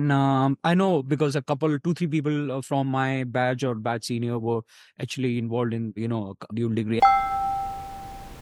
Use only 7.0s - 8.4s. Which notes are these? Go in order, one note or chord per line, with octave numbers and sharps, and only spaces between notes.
G5 E6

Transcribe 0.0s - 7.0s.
And, um, I know because a couple, two, three people uh, from my batch or batch senior were actually involved in, you know, dual degree.